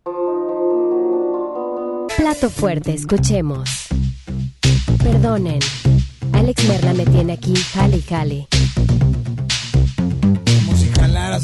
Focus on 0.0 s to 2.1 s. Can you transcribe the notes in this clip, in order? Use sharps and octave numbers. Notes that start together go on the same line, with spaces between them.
F3
D#4
F3
A#3
F#3
D4
F4
B3
B3